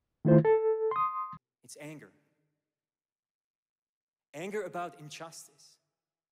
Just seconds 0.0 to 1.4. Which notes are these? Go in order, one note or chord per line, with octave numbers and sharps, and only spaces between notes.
D#3 A3 E4 F4 C5
A4
C6 D#6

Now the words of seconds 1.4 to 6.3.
It's anger. Anger about injustice.